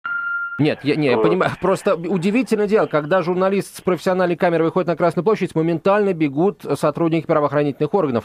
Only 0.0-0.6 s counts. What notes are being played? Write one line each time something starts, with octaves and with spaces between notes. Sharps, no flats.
F6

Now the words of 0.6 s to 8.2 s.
Нет, я, не, вот. я понимаю. Просто удивительное дело, когда журналист с профессиональной камерой выходит на Красную площадь, моментально бегут сотрудники правоохранительных органов.